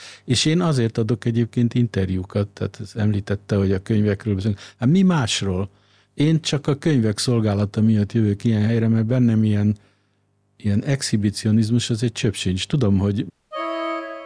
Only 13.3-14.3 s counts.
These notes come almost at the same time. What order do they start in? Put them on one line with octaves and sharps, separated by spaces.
D#5 C#5 E4